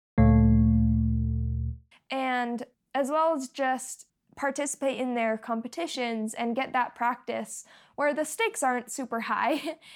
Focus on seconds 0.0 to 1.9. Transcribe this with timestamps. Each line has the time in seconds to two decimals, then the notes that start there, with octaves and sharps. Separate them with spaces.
0.18 D2 A#2 A3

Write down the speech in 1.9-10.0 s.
and as well as just participate in their competitions and get that practice where the stakes aren't super high,